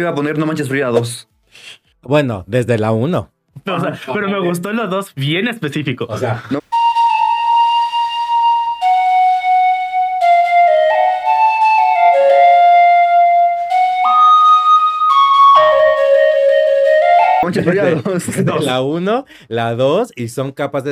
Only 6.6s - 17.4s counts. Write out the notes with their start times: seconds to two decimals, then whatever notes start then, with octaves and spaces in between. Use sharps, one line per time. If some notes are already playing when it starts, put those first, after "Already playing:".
6.72 A#5
6.95 A#5
7.10 A5
7.19 A#5
8.82 F#5
10.21 F5
10.44 F5
10.68 D#5
10.90 A5
10.95 F#5
11.26 A5
11.61 A5
11.78 F#5
11.96 F5
12.13 C#5
12.30 F5
13.70 F#5
14.05 D#6
15.10 C#6
15.33 C#6
15.56 D#5
15.72 C#5
15.80 D#5
15.96 C#5
16.14 D#5
16.32 C#5
16.49 D#5
16.67 C#5
16.84 D#5
17.02 F5
17.19 A5
17.24 F#5